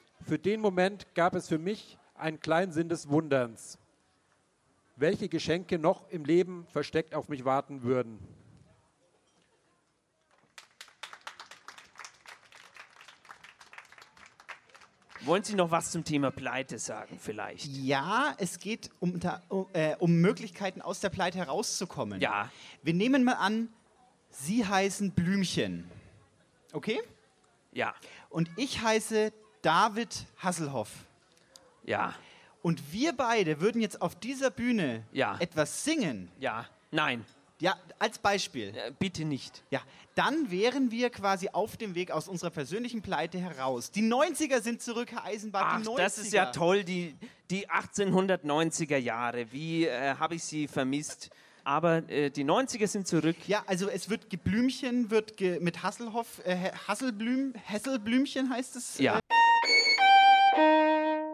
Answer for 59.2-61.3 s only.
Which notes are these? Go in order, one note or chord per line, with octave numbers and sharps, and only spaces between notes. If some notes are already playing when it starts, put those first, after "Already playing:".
A#5
C#7
G5
D#4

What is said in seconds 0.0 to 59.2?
für den Moment gab es für mich einen kleinen Sinn des Wunderns. Welche Geschenke noch im Leben versteckt auf mich warten würden. Wollen Sie noch was zum Thema Pleite sagen, vielleicht? Ja, es geht um, um, äh, um Möglichkeiten aus der Pleite herauszukommen. Ja. Wir nehmen mal an, Sie heißen Blümchen. Okay? Ja. Und ich heiße David Hasselhoff. Ja. Und wir beide würden jetzt auf dieser Bühne Ja. etwas singen. Ja. Nein. Ja, als Beispiel. Äh, bitte nicht. Ja, dann wären wir quasi auf dem Weg aus unserer persönlichen Pleite heraus. Die 90er sind zurück, Herr Eisenbart. Ach, die 90er. das ist ja toll, die, die 1890er Jahre. Wie äh, habe ich sie vermisst? Aber äh, die 90er sind zurück. Ja, also es wird Geblümchen, wird ge mit Hasselhoff, äh, Hasselblüm, Hesselblümchen heißt das Ja.